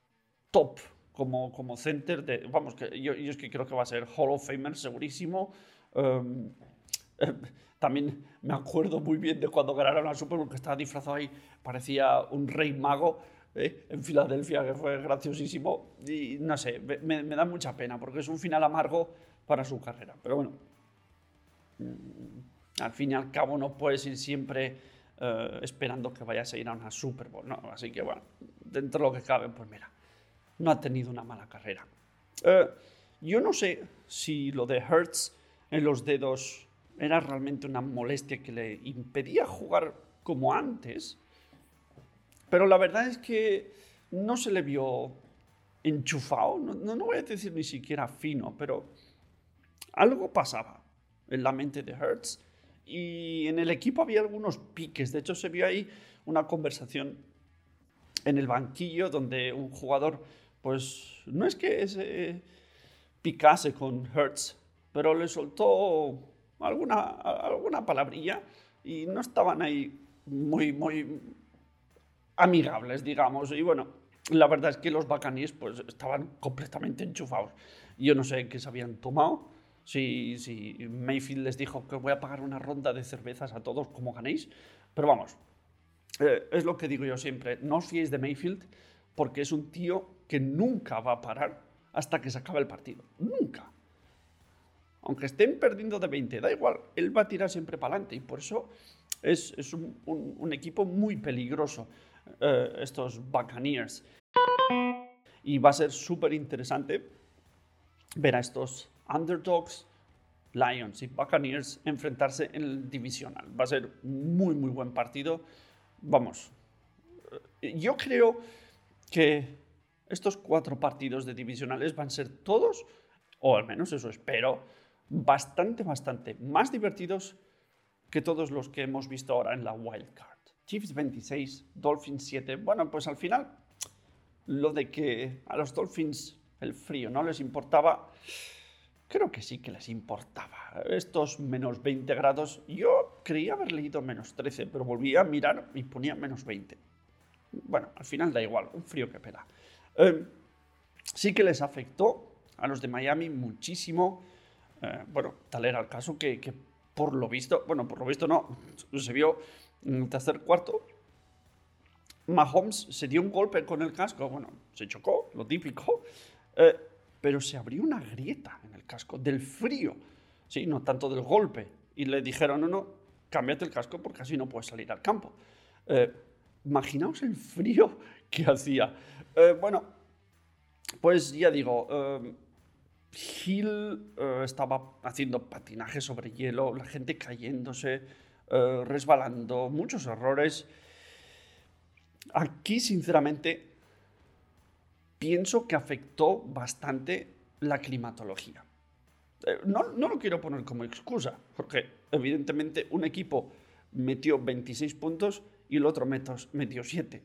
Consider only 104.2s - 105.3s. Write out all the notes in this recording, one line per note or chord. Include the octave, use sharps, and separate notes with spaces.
B4
B4
C5
B3